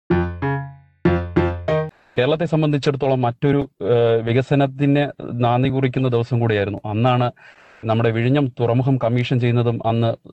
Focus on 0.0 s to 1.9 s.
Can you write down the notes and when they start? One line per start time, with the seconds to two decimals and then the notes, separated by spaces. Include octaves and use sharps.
0.10 F2 F3
0.42 C#3
1.05 F2 F3
1.36 F2 F3
1.68 D#3 D#4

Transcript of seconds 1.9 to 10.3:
കേരളത്തെ സംബന്ധിച്ചിടത്തോളം മറ്റൊരു വികസനത്തിന് നാന്ദി കുറിക്കുന്ന ദിവസം കൂടിയായിരുന്നു. അന്നാണ് നമ്മുടെ വിഴിഞ്ഞം തുറമുഖം കമ്മീഷൻ ചെയ്യുന്നതും അന്ന്